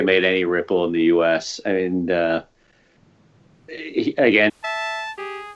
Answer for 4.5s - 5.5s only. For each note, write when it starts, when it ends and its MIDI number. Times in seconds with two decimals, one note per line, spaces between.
4.64 5.02 76
4.64 5.11 81
5.18 5.39 67
5.18 5.52 68